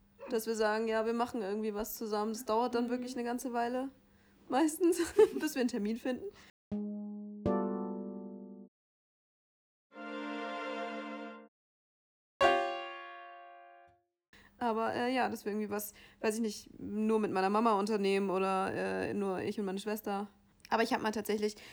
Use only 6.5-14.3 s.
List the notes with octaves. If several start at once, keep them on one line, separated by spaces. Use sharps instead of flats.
G#3
G3 B3 F4 F#4 A4 D5
A3 D4 A#4 C5 F5
F4 G4 C#5